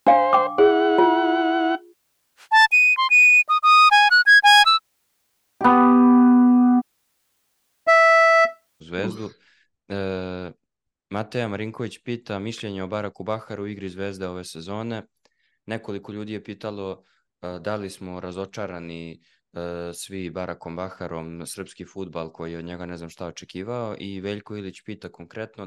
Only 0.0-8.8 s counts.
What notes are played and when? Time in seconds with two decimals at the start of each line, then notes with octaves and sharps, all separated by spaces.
0.07 D4 C5 F5
0.33 G5 D6
0.58 E4 G#4 F#5
0.98 F4
2.52 A5
2.72 D#7
2.97 C6
3.10 D#7
3.49 D#6
3.63 D#6
3.91 G#5
4.11 F#6
4.26 G#6
4.44 G#5
4.66 E6
5.61 B3 G4
7.87 E5